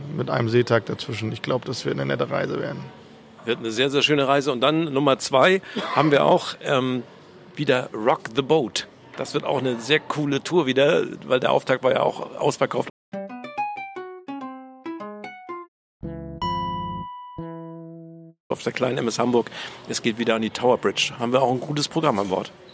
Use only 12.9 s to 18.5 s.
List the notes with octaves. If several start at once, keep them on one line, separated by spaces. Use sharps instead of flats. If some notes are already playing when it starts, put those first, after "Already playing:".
G3
B3
D5
G#5
G5
F#4
C#4
C4
E4
G#3
F#5
F4
C#2 E3
G#1 F2 F3 B5
E3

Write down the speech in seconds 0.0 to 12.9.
mit einem Seetag dazwischen. Ich glaube, das wird eine nette Reise werden. Wird eine sehr, sehr schöne Reise. Und dann Nummer zwei haben wir auch ähm, wieder Rock the Boat. Das wird auch eine sehr coole Tour wieder, weil der Auftakt war ja auch ausverkauft